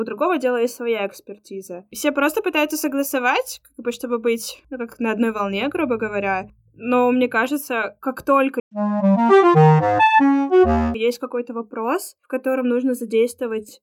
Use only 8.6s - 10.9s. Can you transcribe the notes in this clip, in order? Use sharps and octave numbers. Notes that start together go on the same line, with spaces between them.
G#3
G3
A#3
G4
F4
D#3
G#2
A5
C#4
F#4
D#2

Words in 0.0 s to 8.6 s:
у другого дела есть своя экспертиза. Все просто пытаются согласовать, как бы, чтобы быть, ну, как на одной волне, грубо говоря. Но мне кажется, как только